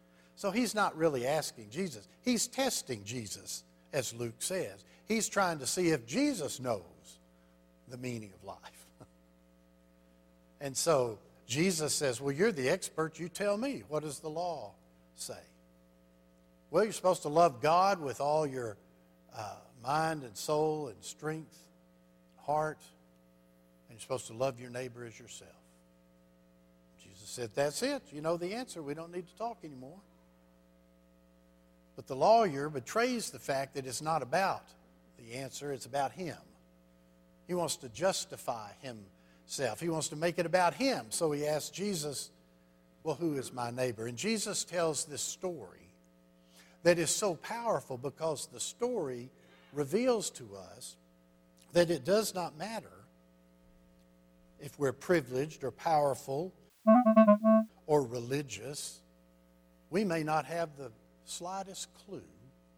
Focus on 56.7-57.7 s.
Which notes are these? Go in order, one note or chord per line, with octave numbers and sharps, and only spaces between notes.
A3
B3
A3
A3
G#3
A3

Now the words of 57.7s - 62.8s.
or religious. We may not have the slightest clue